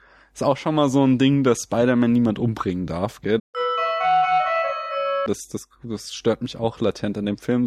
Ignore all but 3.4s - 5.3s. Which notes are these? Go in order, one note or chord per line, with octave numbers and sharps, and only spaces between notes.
B4 E6
E5 C#6
F#5 C#6
F#5 C#6
D#5
E5 C#6
C#5
D#5 C#6
C#5 E6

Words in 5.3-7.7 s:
Das, das, das stört mich auch latent an dem Film.